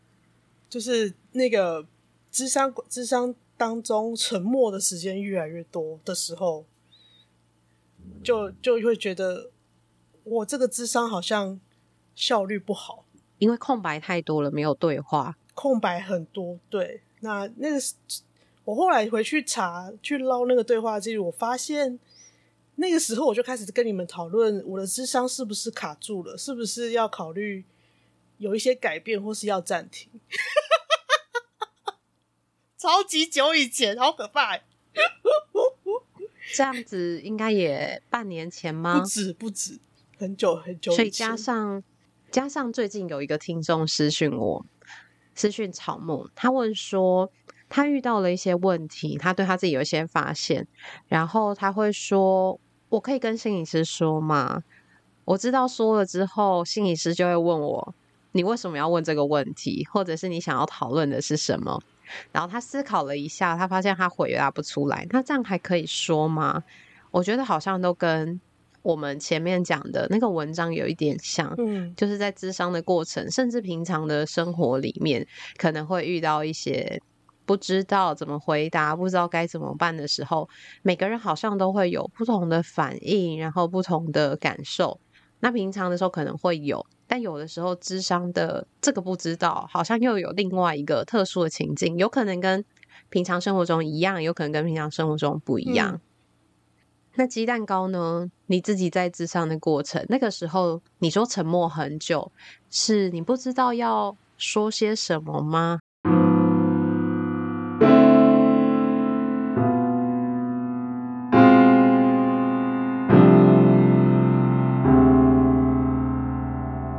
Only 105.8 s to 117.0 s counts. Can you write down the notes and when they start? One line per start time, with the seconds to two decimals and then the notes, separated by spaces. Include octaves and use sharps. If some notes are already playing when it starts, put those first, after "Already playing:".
106.05 G#2 F3 B3
107.81 D3 A3 C4 E4
109.56 B2 B3 F4
111.32 B2 G#3 C4 F4
113.09 C2 C3 F3 A3 D4
114.84 D2 C3 G#3 C4